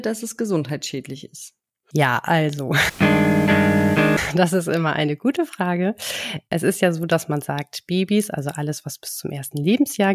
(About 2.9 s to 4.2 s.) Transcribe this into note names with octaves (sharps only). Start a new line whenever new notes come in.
G2 D#3 G#3 D4
G2 D#3 G#3 D4
D#3 G#3 D4